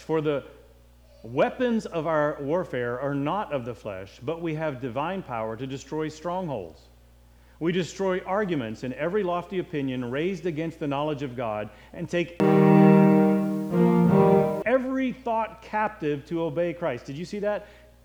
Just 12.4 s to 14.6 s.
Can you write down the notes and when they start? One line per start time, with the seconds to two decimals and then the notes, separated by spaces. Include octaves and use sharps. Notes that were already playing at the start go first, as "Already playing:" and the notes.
Already playing: D#3 G3
13.72 F3 A#3
14.07 D#3 G3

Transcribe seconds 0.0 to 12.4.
For the weapons of our warfare are not of the flesh, but we have divine power to destroy strongholds. We destroy arguments and every lofty opinion raised against the knowledge of God and take